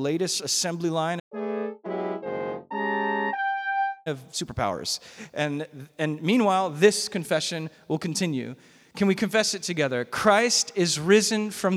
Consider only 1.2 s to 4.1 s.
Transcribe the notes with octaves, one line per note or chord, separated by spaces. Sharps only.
A3 G#4 A4 B4 D5
F#3 G#3 B3 E4 G4
F#1 D#3 F3 G#3 C5
G#3 C#4 G4 A5 A#5
G5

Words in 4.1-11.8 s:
of superpowers. And, and meanwhile, this confession will continue. Can we confess it together? Christ is risen from